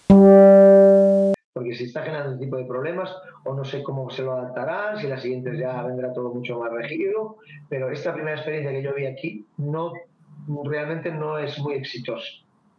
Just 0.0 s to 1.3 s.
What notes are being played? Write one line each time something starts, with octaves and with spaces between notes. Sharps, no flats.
G3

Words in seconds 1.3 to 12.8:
Porque si está generando un tipo de problemas, o no sé cómo se lo adaptarán, si las siguientes ya vendrá todo mucho más regido, pero esta primera experiencia que yo vi aquí no realmente no es muy exitosa.